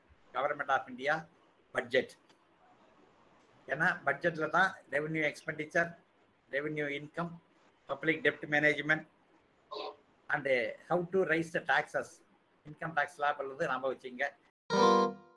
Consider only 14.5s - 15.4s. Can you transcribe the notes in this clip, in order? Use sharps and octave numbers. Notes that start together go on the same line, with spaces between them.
G3 A#3 B3 F4 A#4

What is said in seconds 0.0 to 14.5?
government of India budget ஏன்னா பட்ஜெட்டில் தான் revenue expenditure revenue income public dept management and how to raise the taxes income tax லாப் அல்லது நம்ம வச்சுங்க